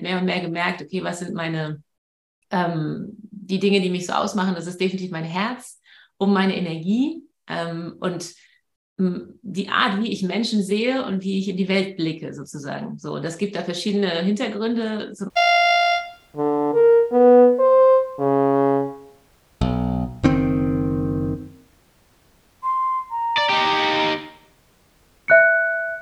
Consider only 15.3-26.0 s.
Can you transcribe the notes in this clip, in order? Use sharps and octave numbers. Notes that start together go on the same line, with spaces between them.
F5
D3
A#4
B3
C5
C#3
B1
F#1 D#3 C4
C6
A#5
D5
D#4 G4
E5 F#6 C#7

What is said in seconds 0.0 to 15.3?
mehr und mehr gemerkt, okay, was sind meine, ähm, die Dinge, die mich so ausmachen? Das ist definitiv mein Herz, um meine Energie. Ähm, und die Art, wie ich Menschen sehe und wie ich in die Welt blicke, sozusagen. So, das gibt da verschiedene Hintergründe. Zum